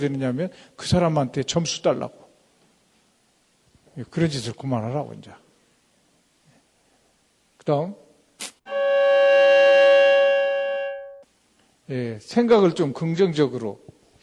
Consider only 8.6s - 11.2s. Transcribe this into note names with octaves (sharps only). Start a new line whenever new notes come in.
C#5 G5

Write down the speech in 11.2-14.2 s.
예, 생각을 좀 긍정적으로